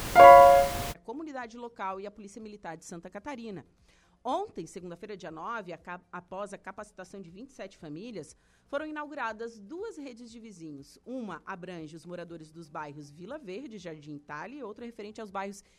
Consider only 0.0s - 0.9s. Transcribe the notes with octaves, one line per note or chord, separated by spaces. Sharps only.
C#5 F5 B5